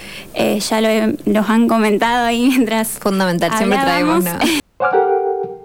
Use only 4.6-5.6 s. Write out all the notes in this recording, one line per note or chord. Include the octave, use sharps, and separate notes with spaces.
C5 C#5 F#5 G#5 D6 F6
G4 A4 A#4 F#5 G5